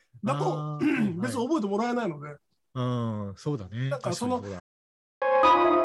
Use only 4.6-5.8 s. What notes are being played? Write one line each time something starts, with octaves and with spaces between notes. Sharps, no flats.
C5 C#5 G#5
D#4 F4 B5 D#6
E5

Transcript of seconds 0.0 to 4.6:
だと別に覚えてもらえないので、うん、そうだね。なんかその